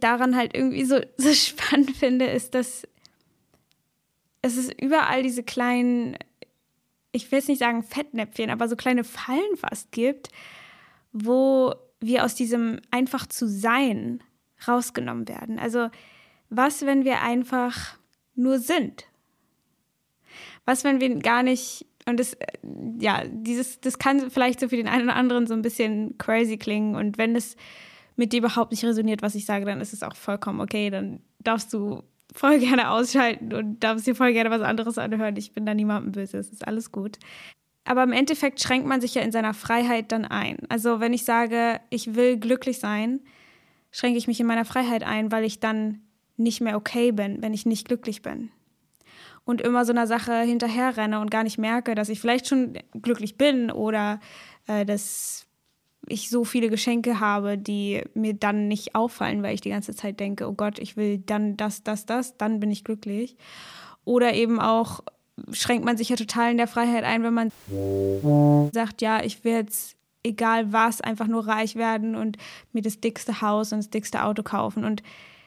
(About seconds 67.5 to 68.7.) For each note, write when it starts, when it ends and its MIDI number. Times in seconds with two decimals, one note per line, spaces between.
67.69 68.16 43
68.23 68.64 50